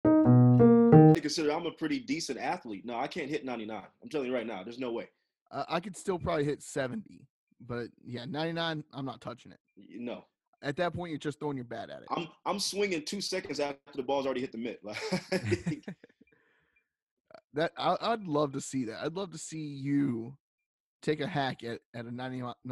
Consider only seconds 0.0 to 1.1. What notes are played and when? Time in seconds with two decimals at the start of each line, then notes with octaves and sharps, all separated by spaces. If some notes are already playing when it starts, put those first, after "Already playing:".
0.05 D#4
0.25 B2
0.59 A#3
0.92 D#3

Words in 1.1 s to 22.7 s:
to consider I'm a pretty decent athlete. No, I can't hit 99. I'm telling you right now, there's no way. I could still probably hit 70, but yeah, 99. I'm not touching it. No. At that point, you're just throwing your bat at it. I'm I'm swinging two seconds after the ball's already hit the mitt. that I, I'd love to see that. I'd love to see you take a hack at, at a 99